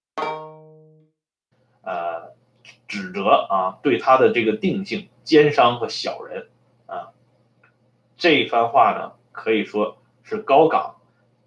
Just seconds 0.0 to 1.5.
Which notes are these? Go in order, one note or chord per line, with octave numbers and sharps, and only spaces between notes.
D#3 A#4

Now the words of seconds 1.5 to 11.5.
呃指责啊，对他的这个定性奸商和小人啊，这一番话呢，可以说是高岗